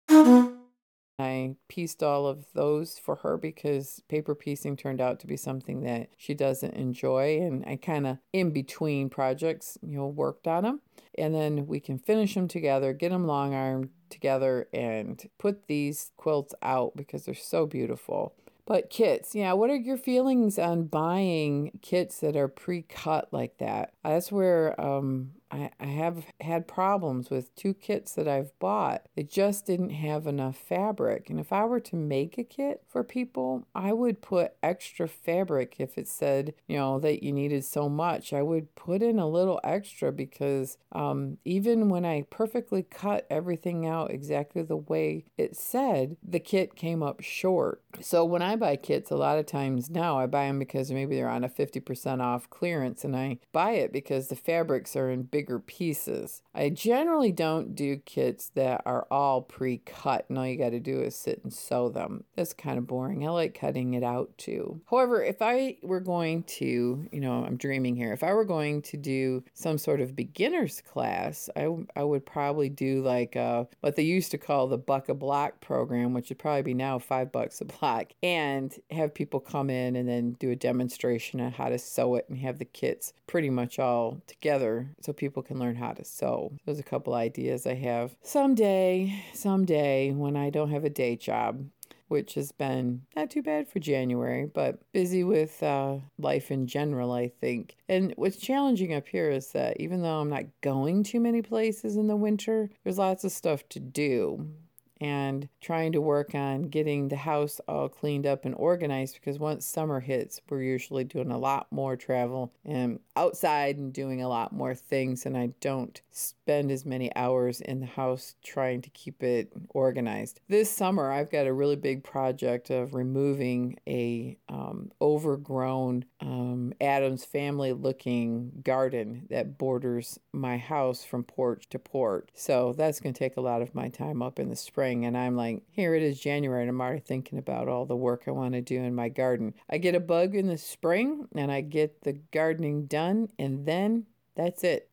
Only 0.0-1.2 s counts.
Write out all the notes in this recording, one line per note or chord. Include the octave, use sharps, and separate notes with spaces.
D#4
B3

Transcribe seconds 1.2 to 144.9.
I pieced all of those for her because paper piecing turned out to be something that she doesn't enjoy. And I kind of, in between projects, you know, worked on them. And then we can finish them together, get them long armed, together and put these quilts out because they're so beautiful. But kits, yeah, what are your feelings on buying kits that are pre cut like that? That's where um, I, I have had problems with two kits that I've bought. They just didn't have enough fabric. And if I were to make a kit for people, I would put extra fabric if it said, you know, that you needed so much. I would put in a little extra because um, even when I perfectly cut everything out exactly the way it said, the kit came up short. So when I buy kits, a lot of times now I buy them because maybe they're on a 50% off clearance and I buy it because the fabrics are in big bigger pieces. I generally don't do kits that are all pre cut and all you got to do is sit and sew them. That's kind of boring. I like cutting it out too. However, if I were going to, you know, I'm dreaming here, if I were going to do some sort of beginner's class, I, I would probably do like uh, what they used to call the buck a block program, which would probably be now five bucks a block, and have people come in and then do a demonstration on how to sew it and have the kits pretty much all together so people people can learn how to sew. There's a couple ideas I have. Someday, someday, when I don't have a day job, which has been not too bad for January, but busy with uh, life in general, I think. And what's challenging up here is that even though I'm not going too many places in the winter, there's lots of stuff to do and trying to work on getting the house all cleaned up and organized because once summer hits, we're usually doing a lot more travel and outside and doing a lot more things. And I don't spend as many hours in the house trying to keep it organized. This summer, I've got a really big project of removing a um, overgrown um, Addams family looking garden that borders my house from porch to porch. So that's going to take a lot of my time up in the spring. And I'm like, here it is January, and I'm already thinking about all the work I want to do in my garden. I get a bug in the spring and I get the gardening done, and then that's it.